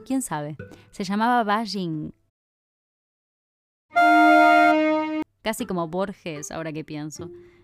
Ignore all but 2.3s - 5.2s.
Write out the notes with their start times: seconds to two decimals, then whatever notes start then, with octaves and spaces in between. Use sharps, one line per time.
3.96 D#4 F5